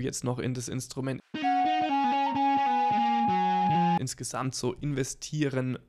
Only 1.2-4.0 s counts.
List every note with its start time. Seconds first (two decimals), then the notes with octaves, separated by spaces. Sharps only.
1.35 D#4
1.42 C#4 F#5
1.65 D#4
1.81 D#4
1.89 C#4 G#5
2.04 B3
2.12 C#4
2.26 A#5
2.35 C#4 G#5
2.57 C#4
2.66 B3
2.92 G#3
2.97 A#3
3.29 F#3
3.70 D#3
3.75 F3